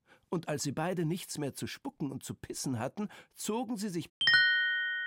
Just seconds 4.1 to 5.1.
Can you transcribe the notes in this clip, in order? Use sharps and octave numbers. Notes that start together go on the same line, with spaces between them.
G7
A#6
F#6